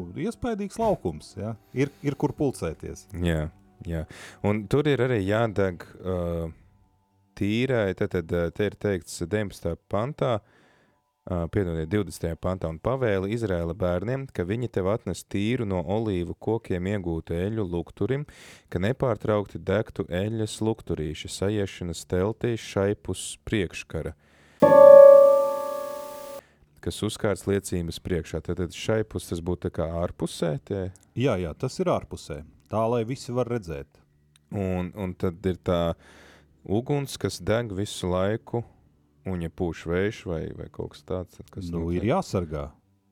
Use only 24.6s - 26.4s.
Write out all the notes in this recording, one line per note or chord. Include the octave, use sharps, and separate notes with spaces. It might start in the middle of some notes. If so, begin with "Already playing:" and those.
C#5 D5 A5